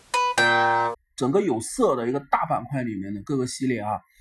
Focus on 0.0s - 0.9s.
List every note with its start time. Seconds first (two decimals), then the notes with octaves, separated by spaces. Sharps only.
0.14 B4
0.38 A#2 G5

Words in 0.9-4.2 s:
整个有色的一个大板块里面的各个系列啊，